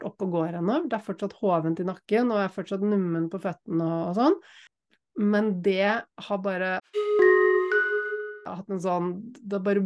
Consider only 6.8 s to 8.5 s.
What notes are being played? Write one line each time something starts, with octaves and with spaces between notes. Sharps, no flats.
G#4
F#4 A#6
F#6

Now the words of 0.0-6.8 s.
oppe og går ennå. Det er fortsatt hovent i nakken, og jeg er fortsatt nummen på føttene og, og sånn. Men det har bare